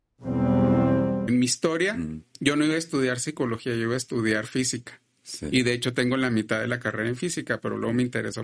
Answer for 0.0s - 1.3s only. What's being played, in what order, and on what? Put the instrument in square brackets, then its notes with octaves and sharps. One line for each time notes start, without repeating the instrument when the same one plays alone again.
[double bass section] B1 E2 G3 C4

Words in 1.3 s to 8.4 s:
En mi historia, mm. yo no iba a estudiar psicología, yo iba a estudiar física. Sí. Y de hecho tengo la mitad de la carrera en física, pero luego me interesó